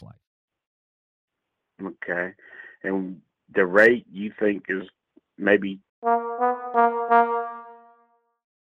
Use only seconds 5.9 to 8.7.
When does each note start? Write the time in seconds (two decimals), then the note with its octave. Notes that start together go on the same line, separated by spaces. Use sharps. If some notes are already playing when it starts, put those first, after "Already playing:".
6.05 A#3
6.40 B3
6.75 A#3
7.10 A#3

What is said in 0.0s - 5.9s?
life. Okay. And the rate you think is maybe